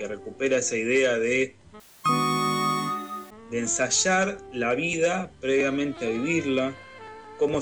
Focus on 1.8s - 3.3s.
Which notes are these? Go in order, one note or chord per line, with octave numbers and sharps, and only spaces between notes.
D#3 G#3 B3 D4 F#4 C#6 D#6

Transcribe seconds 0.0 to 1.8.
recupera esa idea de